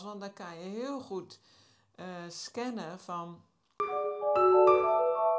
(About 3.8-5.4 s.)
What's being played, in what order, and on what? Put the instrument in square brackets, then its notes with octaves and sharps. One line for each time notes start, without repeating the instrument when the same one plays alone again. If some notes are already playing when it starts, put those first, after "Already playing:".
Already playing: [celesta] G#4 [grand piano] D6
[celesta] D5 F#5
G#4
D5 G#5 D6
[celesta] F#4 [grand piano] E6
[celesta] A4 D5 F#5 A5
[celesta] B4 [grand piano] D6
[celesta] E5 A5
B4
E5 A5 C#6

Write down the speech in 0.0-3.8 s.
Want dan kan je heel goed eh, scannen van